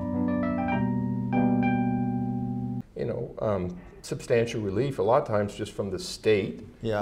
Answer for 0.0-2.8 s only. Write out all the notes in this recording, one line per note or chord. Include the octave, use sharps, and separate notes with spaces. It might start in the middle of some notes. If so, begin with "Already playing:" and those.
Already playing: G2 F#3 B3 D4 D5 A#5 B5
G2 F#3 B3 D4
D5
E5
G5
G5
B2 G3 A#3 A#5
B2 G3 A#3 G5
G5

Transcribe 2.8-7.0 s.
you know, um, substantial relief, a lot of times just from the state yeah.